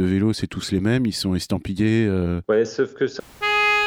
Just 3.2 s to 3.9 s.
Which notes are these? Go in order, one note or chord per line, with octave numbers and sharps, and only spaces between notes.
G#4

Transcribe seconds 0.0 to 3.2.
vélos, c'est tous les mêmes, ils sont estampillés. Euh... Ouais, sauf que